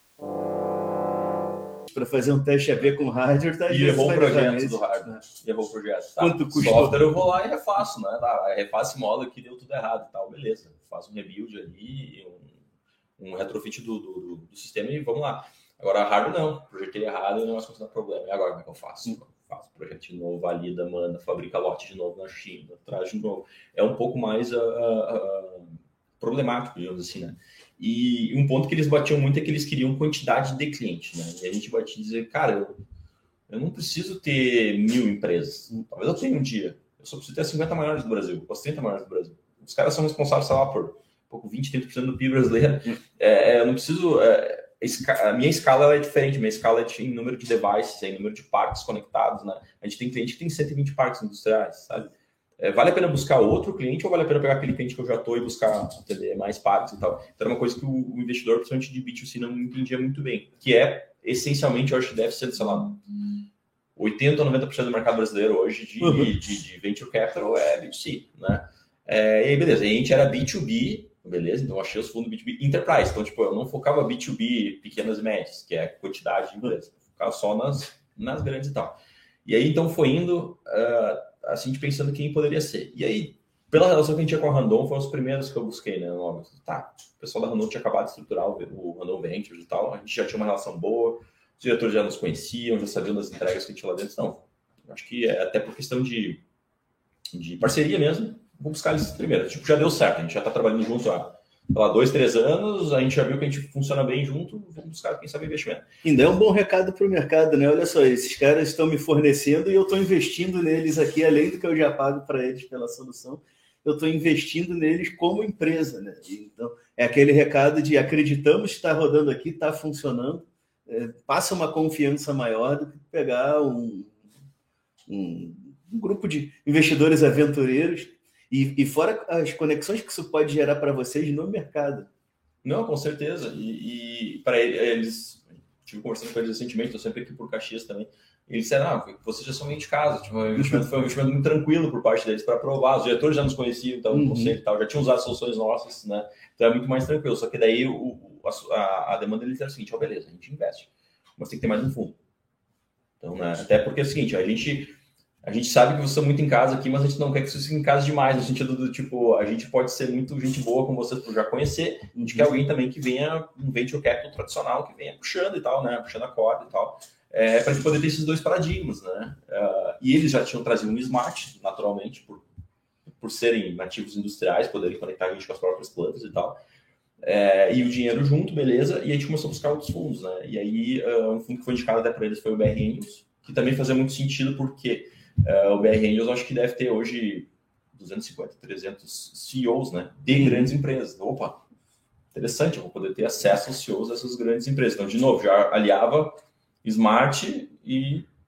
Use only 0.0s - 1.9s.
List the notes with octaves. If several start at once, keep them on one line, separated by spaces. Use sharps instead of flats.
G2 B2 D3 E3 F3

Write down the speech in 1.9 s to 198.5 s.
Para fazer um teste AB com hardware, tá E levou o projeto do hardware. E levou o projeto. Tá. Quanto custa? Software eu vou lá e refaço, né? Tá, refaço modo que deu tudo errado e tal, beleza. Faço um rebuild ali, um, um retrofit do, do, do, sistema e vamos lá. Agora, hardware não. Projetei errado e o negócio começa a dar problema. E agora, como é que eu faço? Hum. Faço projeto de novo, valida, manda, fabrica lote de novo na China, traz de novo. É um pouco mais. Uh, uh, uh, problemático, digamos assim, né? E um ponto que eles batiam muito é que eles queriam quantidade de clientes, né? E a gente batia dizer, cara, eu, eu não preciso ter mil empresas. Talvez eu tenha um dia. Eu só preciso ter 50 maiores do Brasil, ou 30 maiores do Brasil. Os caras são responsáveis, sei lá, por pouco 20, 30% do PIB brasileiro. É, é, eu não preciso. É, a minha escala é diferente, minha escala é em número de devices, é em número de parques conectados, né? A gente tem cliente que tem 120 parques industriais, sabe? É, vale a pena buscar outro cliente ou vale a pena pegar aquele cliente que eu já estou e buscar atender mais partes e tal? Então, era uma coisa que o, o investidor, principalmente de B2C, não entendia muito bem, que é, essencialmente, eu acho que deve ser, sei lá, 80 ou 90% do mercado brasileiro hoje de, uhum. de, de, venture capital é B2C, né? É, e aí, beleza, a gente era B2B, beleza, então achei os fundos B2B Enterprise, então, tipo, eu não focava B2B pequenas e médias, que é a quantidade de empresas, focava só nas, nas grandes e tal. E aí, então, foi indo, uh, assim, pensando quem poderia ser. E aí, pela relação que a gente tinha com a Randon, foram os primeiros que eu busquei, né? Tá, o pessoal da Randon tinha acabado de estruturar o, Randon Ventures e tal, a gente já tinha uma relação boa, os diretores já nos conheciam, já sabiam das entregas que tinha lá dentro. Não, acho que é até por questão de, de parceria mesmo, vou buscar eles primeiro. Tipo, já deu certo, a gente já está trabalhando junto há lá, dois, três anos, a gente já viu que a gente funciona bem junto, vamos buscar quem sabe investimento. Ainda é um bom recado para o mercado, né? Olha só, esses caras estão me fornecendo e eu estou investindo neles aqui, além do que eu já pago para eles pela solução, eu estou investindo neles como empresa, né? Então, é aquele recado de acreditamos que está rodando aqui, está funcionando, é, passa uma confiança maior do que pegar um, um, um grupo de investidores aventureiros e, e fora as conexões que isso pode gerar para vocês no mercado. Não, com certeza. E, e para eles, tive conversando com eles recentemente, estou sempre aqui por Caxias também. Eles disseram, ah, vocês já são meio de casa. Tipo, o investimento foi um investimento muito tranquilo por parte deles para provar. Os diretores já nos conheciam, então, uhum. conselho e tal, já tinham usado soluções nossas, né? Então é muito mais tranquilo. Só que daí o, a, a demanda deles era o seguinte: ó, oh, beleza, a gente investe, mas tem que ter mais um fundo. Então, né? Até porque é o seguinte, a gente a gente sabe que vocês estão muito em casa aqui, mas a gente não quer que vocês fiquem em casa demais, no sentido do tipo, a gente pode ser muito gente boa com vocês por já conhecer, a gente quer alguém também que venha, um venture capital tradicional, que venha puxando e tal, né, puxando a corda e tal, é, para a gente poder ter esses dois paradigmas, né, uh, e eles já tinham trazido um smart, naturalmente, por, por serem nativos industriais, poderem conectar a gente com as próprias plantas e tal, é, e o dinheiro junto, beleza, e a gente começou a buscar outros fundos, né, e aí uh, um fundo que foi indicado até para eles foi o BR Angels, que também fazia muito sentido porque Uh, o BR Angels acho que deve ter hoje 250, 300 CEOs né, de grandes empresas. Opa, interessante, eu vou poder ter acesso aos CEOs dessas grandes empresas. Então, de novo, já aliava Smart e,